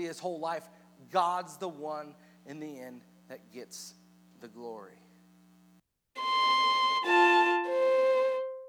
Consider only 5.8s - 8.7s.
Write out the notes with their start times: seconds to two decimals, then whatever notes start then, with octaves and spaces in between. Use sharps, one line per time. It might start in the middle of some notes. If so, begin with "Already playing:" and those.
6.22 C6
7.05 F4 A5
7.69 C5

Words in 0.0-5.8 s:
his whole life, God's the one in the end that gets the glory.